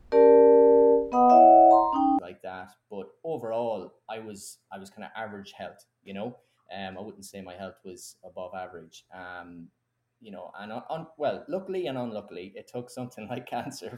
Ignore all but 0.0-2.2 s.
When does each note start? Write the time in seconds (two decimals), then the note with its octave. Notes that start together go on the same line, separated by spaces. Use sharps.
0.12 C#4 G4 A#4 D5 A5
1.12 B3 B4 D#5 F#5 B5 D#6
1.30 E4 C#5 D#5 E5 F#5
1.71 A#5 C6
1.93 C#4 D#4 G5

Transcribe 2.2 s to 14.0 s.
like that. But overall, I was I was kind of average health. You know, um, I wouldn't say my health was above average. Um, you know, and on, on well, luckily and unluckily, it took something like cancer